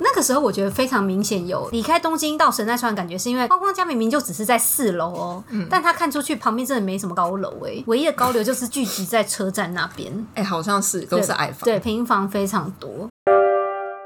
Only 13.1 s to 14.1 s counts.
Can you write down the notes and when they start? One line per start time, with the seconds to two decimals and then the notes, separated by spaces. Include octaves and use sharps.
13.27 G4 D5 F5